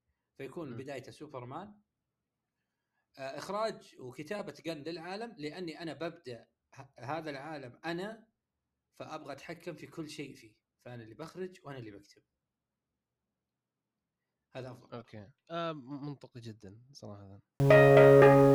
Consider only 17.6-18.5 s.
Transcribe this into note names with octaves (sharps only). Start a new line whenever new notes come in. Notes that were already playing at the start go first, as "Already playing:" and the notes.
Already playing: C#3
D#5
D#5
G#4